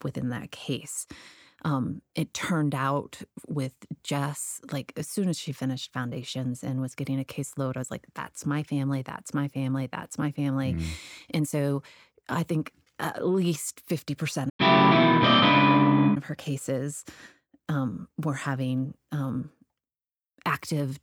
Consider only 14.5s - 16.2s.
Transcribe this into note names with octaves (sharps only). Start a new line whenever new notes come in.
C#3 F#3 A3 E4 G4
B2 D#3 E3 E4
G2 A#2 C4 D5 D#5
C#3 G#3 D4 B4